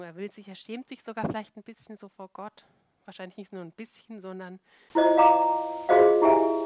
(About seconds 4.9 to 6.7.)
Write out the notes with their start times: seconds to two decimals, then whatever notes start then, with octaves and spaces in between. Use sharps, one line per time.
4.95 E4 F4 C5 D#5
5.16 D5 D#5 F5 A#5 D6
5.89 F4 F#4 G#4 C5 D#5 F5
6.22 E4 G4 E5 G#5